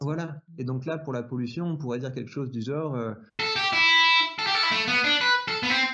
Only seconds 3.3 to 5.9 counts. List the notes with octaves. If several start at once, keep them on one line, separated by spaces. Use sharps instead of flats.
A4
G4
E4
A4
G4
A4
E4
A3
B3
D4
B4
A4
B3
C4